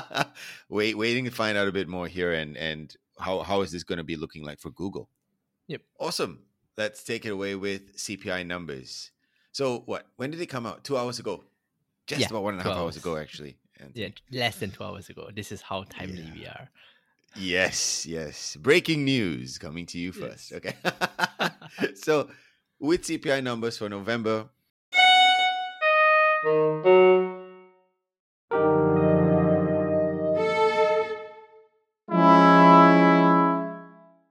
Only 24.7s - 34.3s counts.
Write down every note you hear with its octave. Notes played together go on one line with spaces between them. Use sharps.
F#5
D#5
D#3
F#3
F#2 D3 F3 D#4 G4 A#4
D#5
A4
F3 G#3 C#4 E4